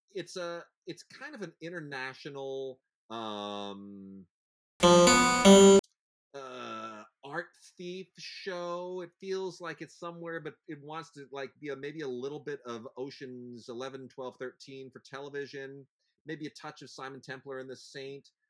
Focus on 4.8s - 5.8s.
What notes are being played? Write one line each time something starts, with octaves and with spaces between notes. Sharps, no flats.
F3
B3
G3